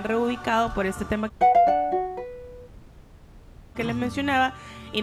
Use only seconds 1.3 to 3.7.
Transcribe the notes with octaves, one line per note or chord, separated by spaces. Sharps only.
B4 F#5
F5
D4 F#5
F#4
B4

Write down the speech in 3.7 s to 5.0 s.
que les mencionaba y